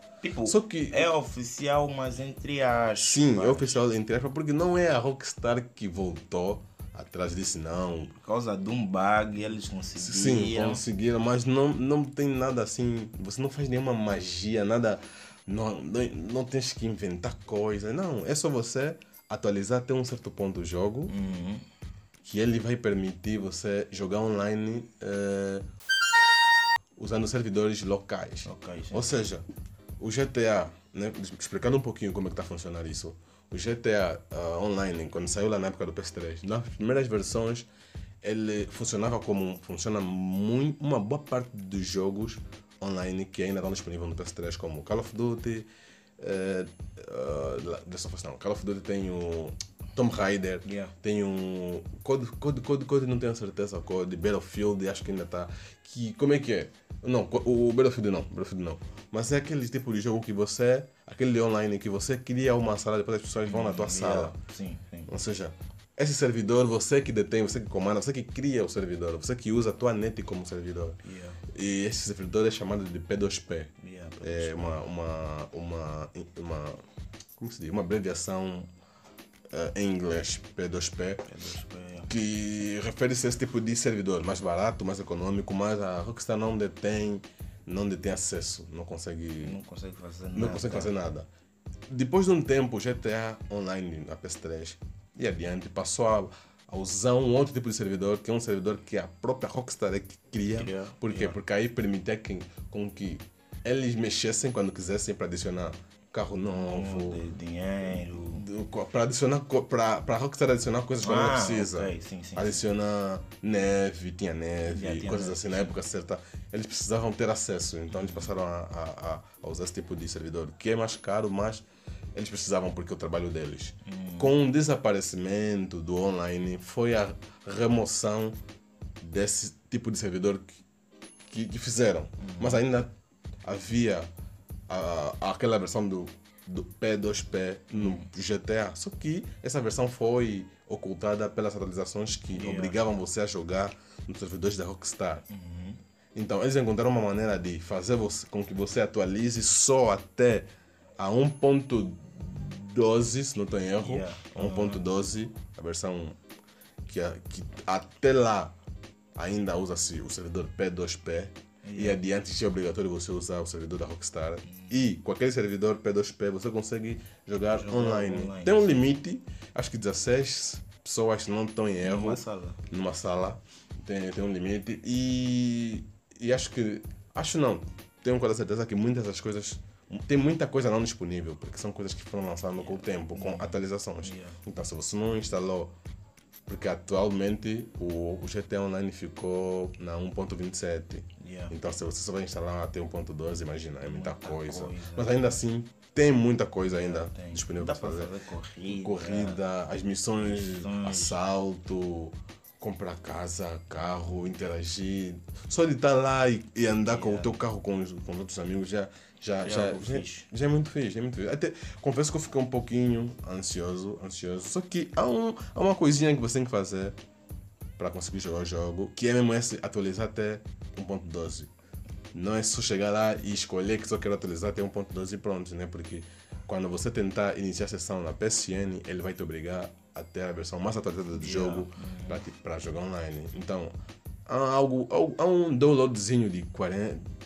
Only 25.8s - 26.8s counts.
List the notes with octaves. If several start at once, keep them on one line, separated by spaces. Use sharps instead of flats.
G6
F6
A#5